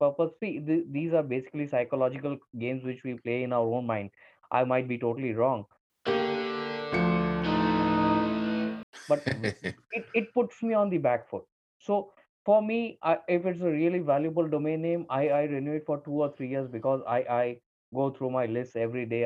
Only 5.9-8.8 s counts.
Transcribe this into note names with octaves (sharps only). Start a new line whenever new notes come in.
D3 A#3 G4
D2 F3 C#7
E3 A3 D#4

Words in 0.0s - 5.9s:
purpose. See, th- these are basically psychological games which we play in our own mind. I might be totally wrong,